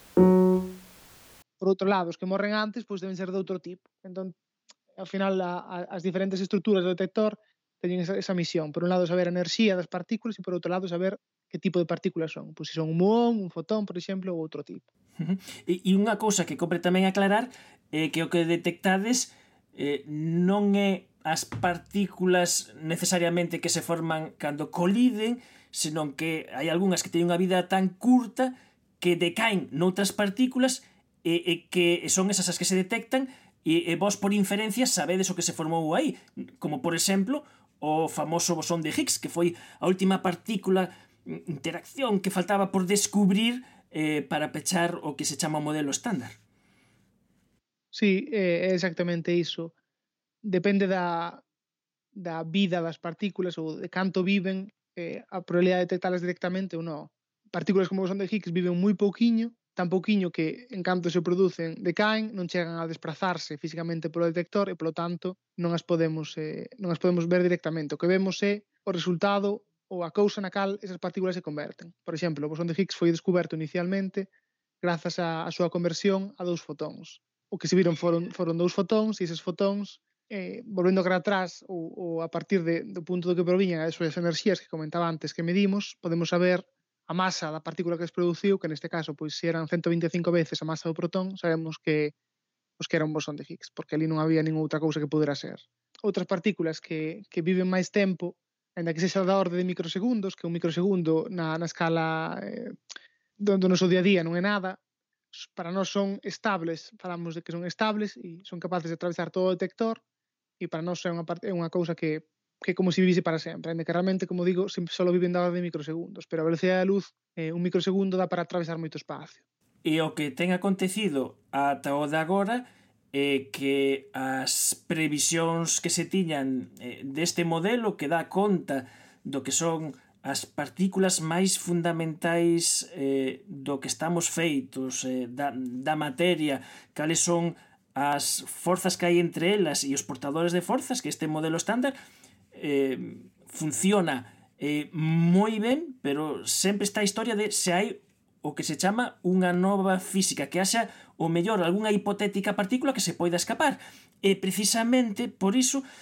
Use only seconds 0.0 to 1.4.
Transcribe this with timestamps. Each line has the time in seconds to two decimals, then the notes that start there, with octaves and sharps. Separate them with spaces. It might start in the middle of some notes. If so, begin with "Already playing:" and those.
0.17 F#3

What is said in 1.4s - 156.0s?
Por outro lado, os que morren antes pois deben ser de outro tipo. Entón, ao final, a, a, as diferentes estruturas do detector teñen esa, esa misión. Por un lado, saber a enerxía das partículas e por outro lado, saber que tipo de partículas son. Pois se son un muón, un fotón, por exemplo, ou outro tipo. E, e unha cousa que compre tamén aclarar é eh, que o que detectades eh, non é as partículas necesariamente que se forman cando coliden, senón que hai algunhas que teñen unha vida tan curta que decaen noutras partículas e, e que son esas as que se detectan e, e vos por inferencia sabedes o que se formou aí, como por exemplo o famoso bosón de Higgs, que foi a última partícula mm, interacción que faltaba por descubrir eh, para pechar o que se chama modelo estándar. Sí, eh, é exactamente iso depende da, da vida das partículas ou de canto viven eh, a probabilidade de detectalas directamente ou non. Partículas como o son de Higgs viven moi pouquiño, tan pouquiño que en canto se producen decaen, non chegan a desplazarse físicamente polo detector e polo tanto non as podemos eh, non as podemos ver directamente. O que vemos é o resultado ou a cousa na cal esas partículas se converten. Por exemplo, o bosón de Higgs foi descoberto inicialmente grazas á súa conversión a dous fotóns. O que se viron foron, foron dous fotóns e eses fotóns eh, volvendo cara atrás ou, ou a partir de, do punto do que proviñan eh, as súas enerxías que comentaba antes que medimos, podemos saber a masa da partícula que se produciu, que neste caso pois se eran 125 veces a masa do protón, sabemos que pois, que era un bosón de Higgs, porque ali non había ninguna outra cousa que pudera ser. Outras partículas que, que viven máis tempo, ainda que sexa da orde de microsegundos, que un microsegundo na, na escala eh, do, do noso día a día non é nada, para nós son estables, falamos de que son estables e son capaces de atravesar todo o detector, e para nós é unha, parte, é unha cousa que que como se vivise para sempre, ainda que realmente, como digo, sempre só viven dadas de microsegundos, pero a velocidade da luz, eh, un microsegundo dá para atravesar moito espacio. E o que ten acontecido ata o de agora é que as previsións que se tiñan eh, deste modelo que dá conta do que son as partículas máis fundamentais eh, do que estamos feitos, eh, da, da materia, cales son as forzas que hai entre elas e os portadores de forzas, que este modelo estándar eh, funciona eh, moi ben, pero sempre está a historia de se hai o que se chama unha nova física, que haxa o mellor algunha hipotética partícula que se poida escapar. E precisamente por iso